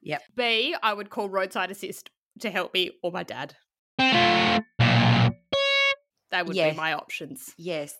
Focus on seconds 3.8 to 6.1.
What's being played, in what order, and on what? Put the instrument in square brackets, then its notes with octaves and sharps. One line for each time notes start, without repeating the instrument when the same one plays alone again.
[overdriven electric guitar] C4
A3 F4
B1 A#2
C#5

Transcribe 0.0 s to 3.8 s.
Yep. B, I would call roadside assist to help me or my dad.